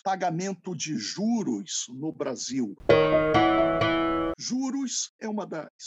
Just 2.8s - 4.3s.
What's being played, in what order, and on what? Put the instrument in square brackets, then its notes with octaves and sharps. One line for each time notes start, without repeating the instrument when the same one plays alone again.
[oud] D#3 [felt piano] C#5
[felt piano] D#5
[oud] E3 [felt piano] F#5
[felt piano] E5
[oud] E3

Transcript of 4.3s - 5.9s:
Juros é uma das